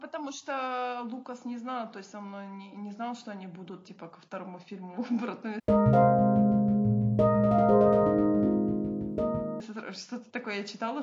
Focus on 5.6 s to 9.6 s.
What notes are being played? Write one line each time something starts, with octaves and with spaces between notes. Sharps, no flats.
G#3 A#4 D#5
C3
C5 F5
C3
G#3
G#3
G#3
G#3
A#2
A#2
G#3 A#4 D#5
G#3
D#5
G#3 F5
A#4 D#5
G#3 G#4 C5
A#4 D#5
D#3
A#4 D#5
D#3 D#4
G#3 D#4
G#3
C4 F4
G#3
D#3
D#3
D#3
A#3 A#4 D#5
D#3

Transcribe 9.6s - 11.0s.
сестрами. Что-то такое я читала,